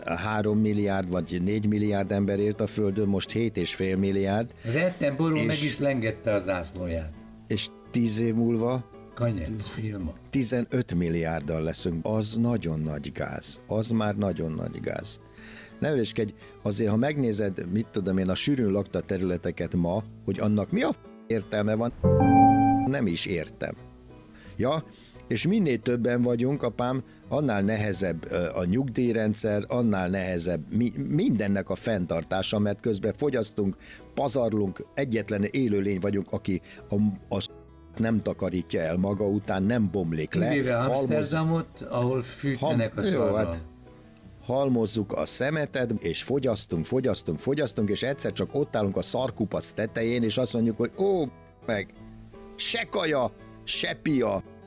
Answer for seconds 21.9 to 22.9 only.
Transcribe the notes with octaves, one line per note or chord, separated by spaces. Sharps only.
F#2 C#3 F#3 G3 A4 C5
A2 A#3 C#4 G5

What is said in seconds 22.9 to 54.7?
nem is értem. Ja, és minél többen vagyunk, apám, annál nehezebb a nyugdíjrendszer, annál nehezebb mi, mindennek a fenntartása, mert közben fogyasztunk, pazarlunk, egyetlen élőlény vagyunk, aki a, a nem takarítja el maga után, nem bomlik le. Halmoz- Amsterdamot, ahol fűtenek a Ham- jó, szarra. hát halmozzuk a szemetet, és fogyasztunk, fogyasztunk, fogyasztunk, és egyszer csak ott állunk a szarkupac tetején, és azt mondjuk, hogy ó, meg, se kaja, se pia,